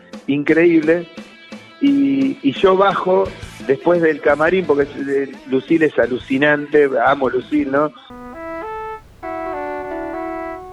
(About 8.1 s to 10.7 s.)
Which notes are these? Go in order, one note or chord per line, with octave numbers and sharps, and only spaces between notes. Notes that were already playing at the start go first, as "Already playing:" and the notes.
Already playing: B3
E4
A4
E4 F#4 F#5
F#4 F#5
D4
F#4 F#5
D4
E4 E5
E4 F#4 F#5